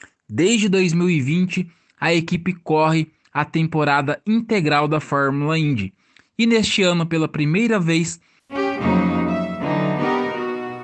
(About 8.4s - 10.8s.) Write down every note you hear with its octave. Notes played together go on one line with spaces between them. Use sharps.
C#4 G4
F2 C#3 F#3 A#3 D#4
E5
D3 E3 F#3 D#4
B3 D#4 G4 A#4
B2 F#4